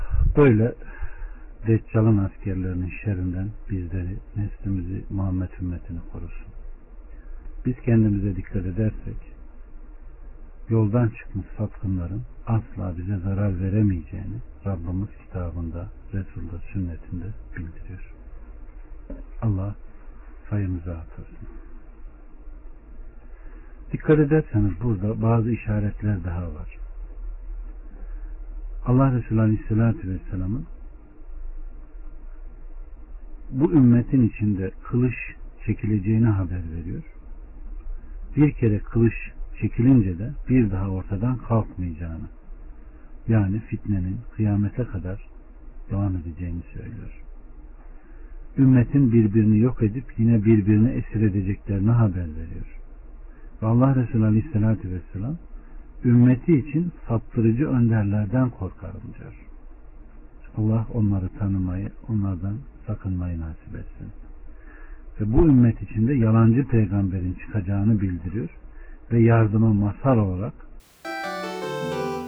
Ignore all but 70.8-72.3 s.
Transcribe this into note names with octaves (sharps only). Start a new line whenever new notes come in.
E4 E5 G5
F#3 D5 F#5
E4 F#4 A4
D3 A4 C5
E2
G4 B4
B3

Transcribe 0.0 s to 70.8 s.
böyle Deccal'ın askerlerinin şerrinden bizleri, neslimizi, Muhammed ümmetini korusun. Biz kendimize dikkat edersek, yoldan çıkmış sapkınların asla bize zarar veremeyeceğini Rabbimiz kitabında, Resul'da, sünnetinde bildiriyor. Allah sayımızı artırsın. Dikkat ederseniz burada bazı işaretler daha var. Allah Resulü Aleyhisselatü Vesselam'ın bu ümmetin içinde kılıç çekileceğini haber veriyor. Bir kere kılıç çekilince de bir daha ortadan kalkmayacağını yani fitnenin kıyamete kadar devam edeceğini söylüyor. Ümmetin birbirini yok edip yine birbirini esir edeceklerini haber veriyor. Ve Allah Resulü Aleyhisselatü Vesselam ümmeti için saptırıcı önderlerden korkarım diyor. Allah onları tanımayı, onlardan sakınmayı nasip etsin. Ve bu ümmet içinde yalancı peygamberin çıkacağını bildiriyor ve yardıma masal olarak